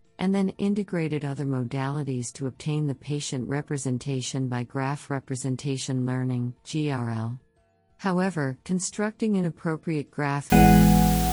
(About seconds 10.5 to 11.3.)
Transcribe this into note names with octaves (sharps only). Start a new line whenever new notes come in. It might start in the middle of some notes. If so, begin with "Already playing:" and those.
A1 E3 G#3 B3 F#5 G#5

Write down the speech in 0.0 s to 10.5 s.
and then integrated other modalities to obtain the patient representation by graph representation learning GRL. However, constructing an appropriate graph